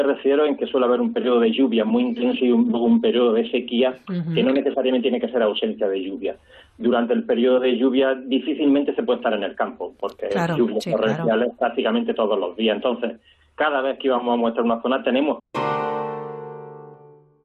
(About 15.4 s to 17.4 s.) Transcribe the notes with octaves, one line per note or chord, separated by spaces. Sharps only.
D3 A3 F#4 G4 A#4 C5